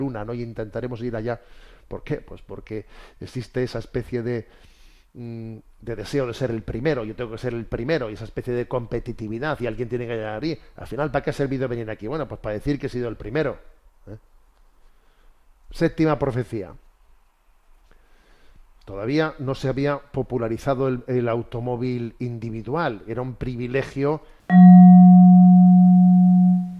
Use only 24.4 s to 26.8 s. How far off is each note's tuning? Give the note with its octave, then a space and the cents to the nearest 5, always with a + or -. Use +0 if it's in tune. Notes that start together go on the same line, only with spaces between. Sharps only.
F#3 -40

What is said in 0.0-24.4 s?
luna, ¿no? Y intentaremos ir allá. ¿Por qué? Pues porque existe esa especie de, Mm, de deseo de ser el primero, yo tengo que ser el primero, y esa especie de competitividad, y alguien tiene que llegar ahí. Al final, ¿para qué ha servido venir aquí? Bueno, pues para decir que he sido el primero. ¿eh? Séptima profecía. Todavía no se había popularizado el, automóvil individual, era un privilegio